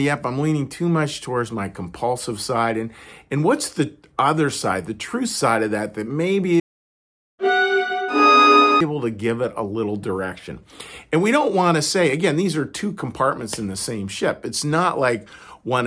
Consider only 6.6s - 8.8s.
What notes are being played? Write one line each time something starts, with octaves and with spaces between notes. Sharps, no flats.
G4 F#5
D4 G#4 D#6